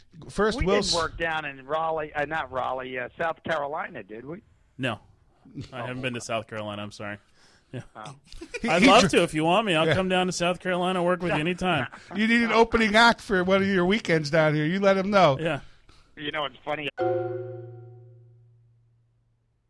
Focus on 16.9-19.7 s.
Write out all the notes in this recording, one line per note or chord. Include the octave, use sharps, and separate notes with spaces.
A#2 F4 F#4 C5 F#5 F#6